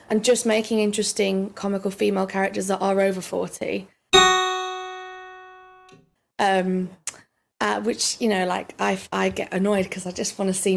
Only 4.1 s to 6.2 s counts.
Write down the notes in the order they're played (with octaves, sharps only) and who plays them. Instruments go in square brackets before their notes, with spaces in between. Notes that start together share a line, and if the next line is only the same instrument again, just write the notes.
[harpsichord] F#4 D#6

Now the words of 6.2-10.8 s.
Um, uh, which, you know, like I, I get annoyed because I just want to see